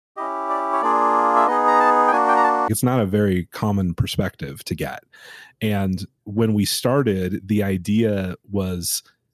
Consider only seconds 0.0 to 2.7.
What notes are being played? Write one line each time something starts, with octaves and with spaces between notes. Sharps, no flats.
C#4 E4 G4 D#5
D5
C#5
A#3 D4 F4 G#4 D5
E5
B3 D#4 G#4 D#5
A#5
A5
G5
A#3 D4 F#4 G#5
G5
A#5
A5